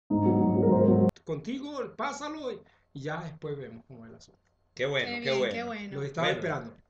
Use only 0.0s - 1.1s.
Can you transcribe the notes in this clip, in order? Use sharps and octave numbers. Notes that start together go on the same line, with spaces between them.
G#2 D#4
F#3
G#2
F#3
A#4
G#2 C5
F#3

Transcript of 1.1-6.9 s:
contigo, pásalo y, y ya después vemos cómo es el asunto. Qué bueno, Qué qué, bien, bueno. qué bueno. Los estaba Bueno, esperando.